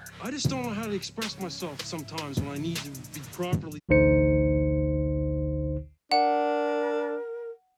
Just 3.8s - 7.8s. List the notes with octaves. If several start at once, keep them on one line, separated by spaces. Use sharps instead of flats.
A1 D2 D3 D#4 C5 C#7
D4 A#4 F#5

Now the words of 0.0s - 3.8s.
I just don't know how to express myself sometimes when I need to be properly